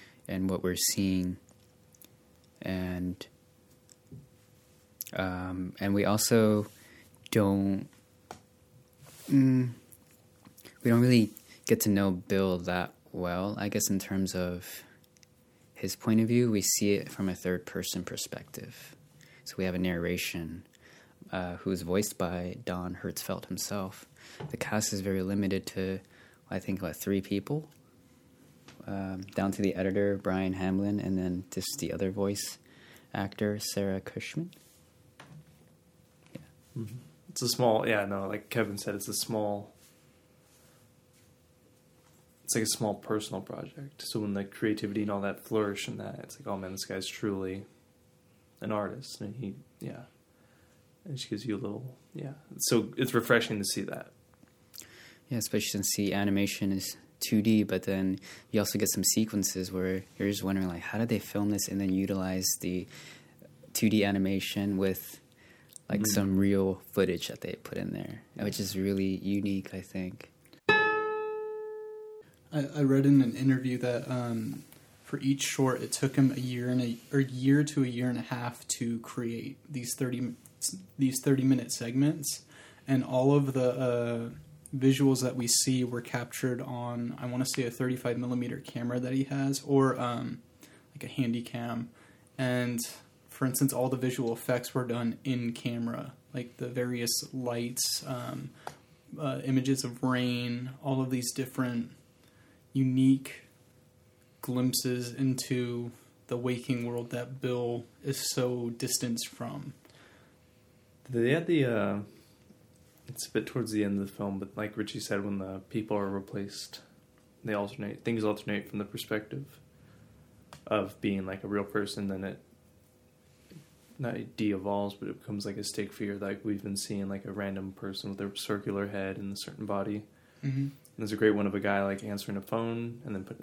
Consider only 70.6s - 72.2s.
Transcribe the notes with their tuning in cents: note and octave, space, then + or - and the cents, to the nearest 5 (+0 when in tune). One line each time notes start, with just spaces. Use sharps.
A4 -35